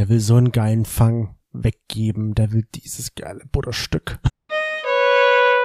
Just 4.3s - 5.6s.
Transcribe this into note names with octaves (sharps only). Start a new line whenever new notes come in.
D#5
B4 C#5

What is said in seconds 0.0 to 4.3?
Der will so einen geilen Fang weggeben, der will dieses geile Butterstück.